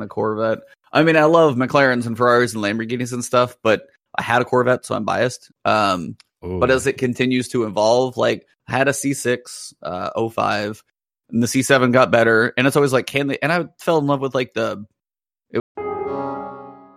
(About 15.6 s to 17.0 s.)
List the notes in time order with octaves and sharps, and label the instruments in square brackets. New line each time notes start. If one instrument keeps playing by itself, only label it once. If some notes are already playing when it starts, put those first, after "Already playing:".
[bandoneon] F2 [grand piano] G#4
[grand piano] G4
G#4
[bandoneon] C3 G3 C#4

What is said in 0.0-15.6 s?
a Corvette. I mean, I love McLarens and Ferraris and Lamborghinis and stuff, but I had a Corvette, so I'm biased. Um, but as it continues to evolve, like I had a C6, uh, 05, and the C7 got better, and it's always like, can they? And I fell in love with like the it